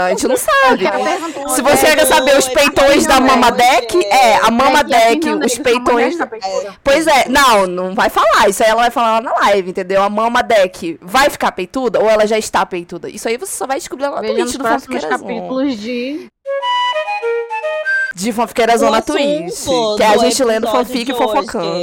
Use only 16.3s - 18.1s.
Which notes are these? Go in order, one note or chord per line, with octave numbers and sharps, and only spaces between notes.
C#5
B5
D#5
G#5
A#4
A5
D#5
G6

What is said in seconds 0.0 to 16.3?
A gente não sabe. Se você quer saber os peitões da Mama Deck, é, a Mama a Deck, opinião os peitões. está peituda. Pois é, não, não vai falar. Isso aí ela vai falar lá na live, entendeu? A Mama Deck vai ficar peituda ou ela já está peituda? Isso aí você só vai descobrir lá na Twitch do capítulos de...